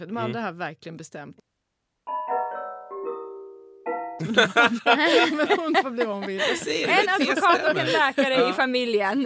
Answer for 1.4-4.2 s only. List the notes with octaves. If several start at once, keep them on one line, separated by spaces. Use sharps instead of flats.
D#5 A5 B5
G#4 B4 D#5 E5 F#5 A#5
C#5 D5 E6
G4
E4 A#4 D#6
E4 B4 F5 A5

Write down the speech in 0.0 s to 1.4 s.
För de Mm. andra har verkligen bestämt.